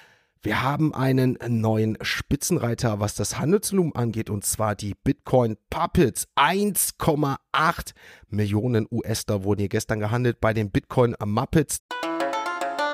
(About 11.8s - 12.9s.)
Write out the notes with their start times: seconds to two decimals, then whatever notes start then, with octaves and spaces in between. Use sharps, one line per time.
11.91 B4
12.03 E3
12.20 C#3
12.33 A4
12.46 F4
12.61 C#3
12.79 D4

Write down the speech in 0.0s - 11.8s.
wir haben einen neuen Spitzenreiter, was das Handelsvolumen angeht, und zwar die Bitcoin Puppets. 1,8 Millionen US-Dollar wurden hier gestern gehandelt bei den Bitcoin Muppets.